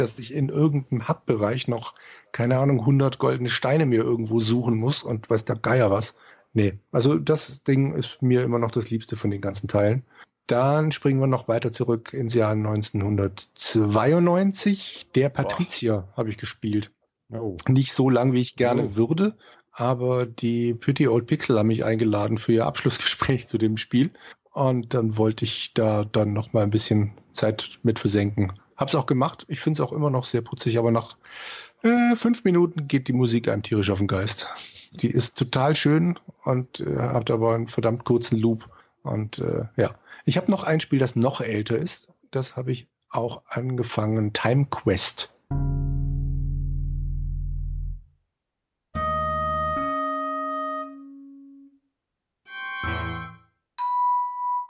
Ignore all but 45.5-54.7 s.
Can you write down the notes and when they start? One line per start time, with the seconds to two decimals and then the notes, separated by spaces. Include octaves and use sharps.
45.51 E1 C#3
48.95 D#2 A3 D#5
49.76 C#4
52.50 G5 C6 C#6
52.84 E2 A2 E3 E6
53.78 B5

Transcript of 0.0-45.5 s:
dass ich in irgendeinem Hub-Bereich noch, keine Ahnung, 100 goldene Steine mir irgendwo suchen muss und weiß der Geier was. Nee, also das Ding ist mir immer noch das Liebste von den ganzen Teilen. Dann springen wir noch weiter zurück ins Jahr 1992. Der Patrizier habe ich gespielt. Oh. Nicht so lang, wie ich gerne oh. würde, aber die Pretty Old Pixel haben mich eingeladen für ihr Abschlussgespräch zu dem Spiel. Und dann wollte ich da dann noch mal ein bisschen Zeit mit versenken. Hab's auch gemacht. Ich finde es auch immer noch sehr putzig, aber nach äh, fünf Minuten geht die Musik einem tierisch auf den Geist. Die ist total schön und äh, hat aber einen verdammt kurzen Loop. Und äh, ja, ich habe noch ein Spiel, das noch älter ist. Das habe ich auch angefangen. Time Quest.